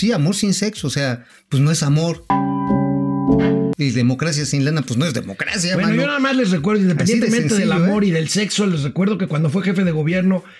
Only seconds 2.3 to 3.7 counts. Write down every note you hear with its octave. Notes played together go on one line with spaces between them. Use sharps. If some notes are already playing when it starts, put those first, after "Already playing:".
Already playing: C#3 G3 C#4 G5 B5
C#3 G3 C#4
C#3 F#3 A3